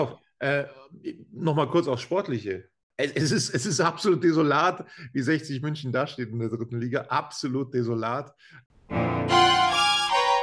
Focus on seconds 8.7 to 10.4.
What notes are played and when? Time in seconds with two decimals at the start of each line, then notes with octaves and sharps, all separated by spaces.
8.92 F2 A#2 D3 E3
9.30 F4 F#5 G5 C6 F#6
9.72 G#5 D6 F6 G#6
10.11 B4 C#5 G5 A#5 C6